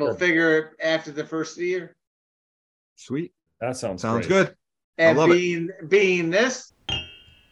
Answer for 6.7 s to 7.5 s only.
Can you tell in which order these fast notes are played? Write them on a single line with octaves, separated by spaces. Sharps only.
G7 F7 E7